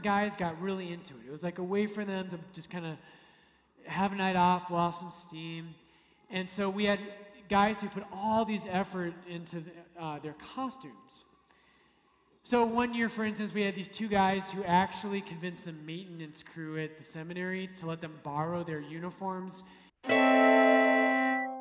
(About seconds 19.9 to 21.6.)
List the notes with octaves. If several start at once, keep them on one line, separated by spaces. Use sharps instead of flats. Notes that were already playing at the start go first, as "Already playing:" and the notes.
C4 A4 C#5 D#5 E5 B6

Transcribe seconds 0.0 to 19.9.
guys got really into it. It was like a way for them to just kind of have a night off, blow off some steam. And so we had guys who put all these effort into the, uh, their costumes. So one year, for instance, we had these two guys who actually convinced the maintenance crew at the seminary to let them borrow their uniforms